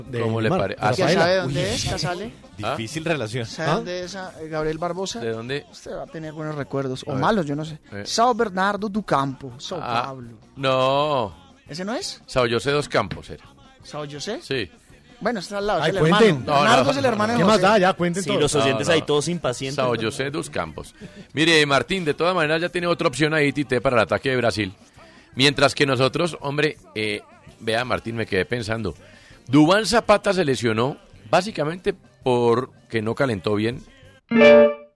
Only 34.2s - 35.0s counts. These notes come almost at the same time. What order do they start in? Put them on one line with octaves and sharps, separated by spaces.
A#3 A4 D5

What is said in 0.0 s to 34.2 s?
De ¿Cómo le Neymar, pare- de Ah, ¿Ya Rafaela. sabe dónde Uy. es, Casale? Difícil relación. ¿Sabe ¿Ah? dónde es ah, Gabriel Barbosa? ¿De dónde? Usted va a tener buenos recuerdos, o ver. malos, yo no sé. Eh. Sao Bernardo do Campo, Sao Ah, Pablo. No. ¿Ese no es? Sao José dos Campos era. ¿Sao José? Sí. Bueno, está al lado, Ay, es el cuenten. hermano. No, Bernardo no. es el hermano de ¿Qué José. más da? Ya cuenten Sí, todo. los oyentes No, no. ahí todos impacientes. Sao José dos Campos. Mire, Martín, de todas maneras ya tiene otra opción ahí, Tite, para el ataque de Brasil. Mientras que nosotros, hombre, eh, vea, Martín, me quedé pensando. Dubán Zapata se lesionó básicamente porque no calentó bien.